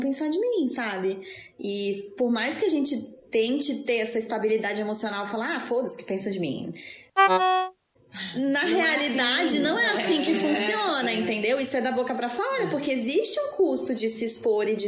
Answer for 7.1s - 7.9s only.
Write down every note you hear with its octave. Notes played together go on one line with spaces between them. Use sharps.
G4
F#3
F#4